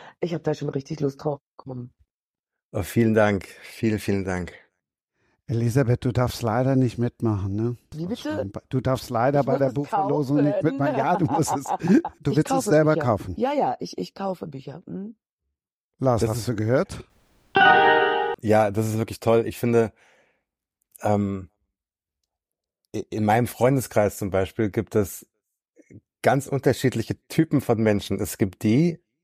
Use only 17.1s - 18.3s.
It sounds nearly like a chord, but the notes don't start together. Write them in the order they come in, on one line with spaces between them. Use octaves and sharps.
G4 F#5 D#4 A#4 G#4